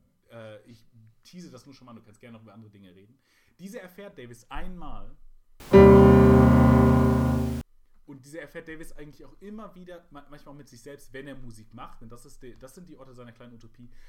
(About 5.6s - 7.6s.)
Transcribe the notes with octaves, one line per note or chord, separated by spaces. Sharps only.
D#2 C3 G3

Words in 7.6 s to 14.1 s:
und diese erfährt Davis eigentlich auch immer wieder, manchmal auch mit sich selbst, wenn er Musik macht. Denn das, ist die, das sind die Orte seiner kleinen Utopie.